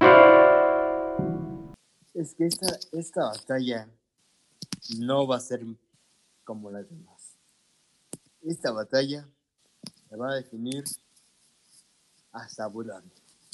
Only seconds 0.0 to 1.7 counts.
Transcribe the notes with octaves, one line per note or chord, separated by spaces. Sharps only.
E4 F#4 C5 D5 F5